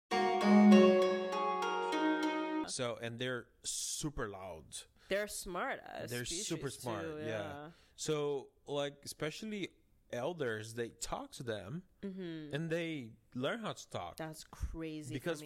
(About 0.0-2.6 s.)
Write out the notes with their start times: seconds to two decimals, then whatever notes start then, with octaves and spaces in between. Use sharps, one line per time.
0.11 A#3 F#4
0.41 G#3 F#4
0.71 F#3 C#5
1.02 C#5
1.32 G#4
1.62 A#4
1.92 D#4
2.23 D#4